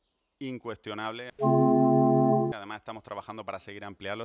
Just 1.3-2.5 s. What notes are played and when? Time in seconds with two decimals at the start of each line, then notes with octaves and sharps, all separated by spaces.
1.41 C#3 A3 C4 F4